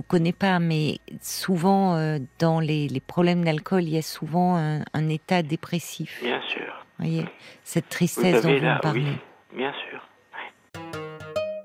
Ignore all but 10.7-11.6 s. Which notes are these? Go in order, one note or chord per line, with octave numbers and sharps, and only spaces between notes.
E3
D#3
D#3
D#5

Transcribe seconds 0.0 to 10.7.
connais pas, mais souvent euh, dans les, les problèmes d'alcool, il y a souvent un, un état dépressif. Bien sûr. voyez, cette Vous tristesse dont avez vous là, me parlez. oui, bien sûr.